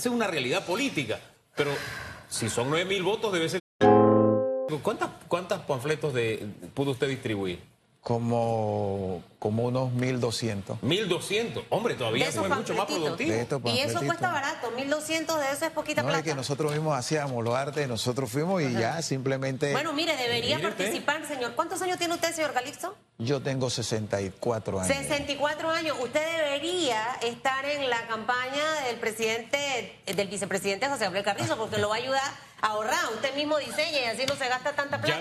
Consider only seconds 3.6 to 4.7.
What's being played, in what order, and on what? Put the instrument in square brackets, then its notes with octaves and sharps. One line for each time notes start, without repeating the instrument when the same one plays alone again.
[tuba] A2 [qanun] C4 [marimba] G#4 F#5 G#5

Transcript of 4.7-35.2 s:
¿Cuántas, cuántas panfletos de, pudo usted distribuir? Como, como unos 1.200. 1200. Hombre, todavía fue mucho más productivo. Y eso cuesta barato, 1.200 de eso es poquita No es plata. que nosotros mismos hacíamos los artes, nosotros fuimos y ya simplemente. Bueno, mire, debería Mire usted. participar, señor. ¿Cuántos años tiene usted, señor Calixto? Yo tengo 64 años. 64 años. Usted debería estar en la campaña del presidente, del vicepresidente José Gabriel Carrizo, porque lo va a ayudar a ahorrar. Usted mismo diseña y así no se gasta tanta plata.